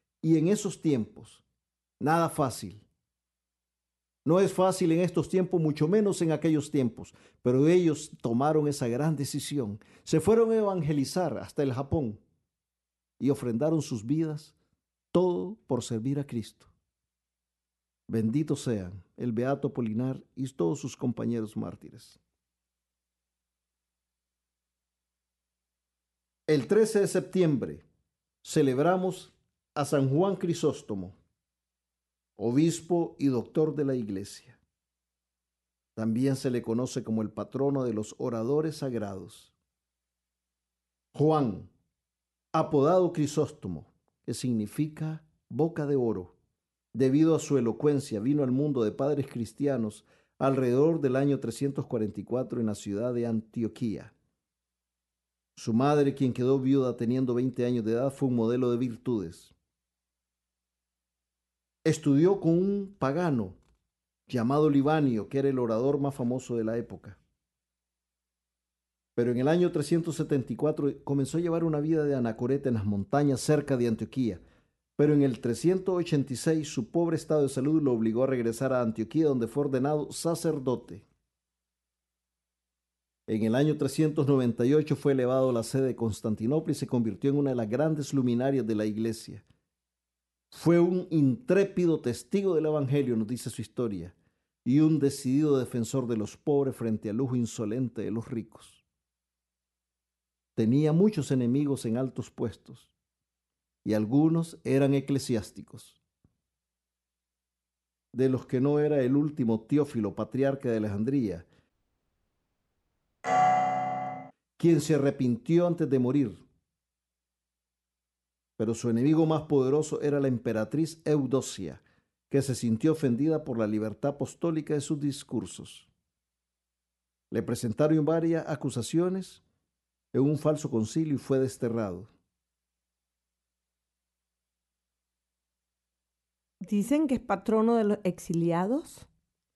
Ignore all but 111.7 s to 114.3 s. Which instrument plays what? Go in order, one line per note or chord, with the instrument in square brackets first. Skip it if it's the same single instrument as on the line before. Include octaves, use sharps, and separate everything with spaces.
[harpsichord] C2 F#2 E3 F#3